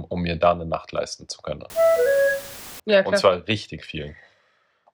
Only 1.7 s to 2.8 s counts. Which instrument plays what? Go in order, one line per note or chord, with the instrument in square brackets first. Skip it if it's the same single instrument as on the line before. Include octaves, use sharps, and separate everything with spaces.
[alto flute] E5
B4
C#5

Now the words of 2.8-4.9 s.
Ja, Und zwar richtig viel.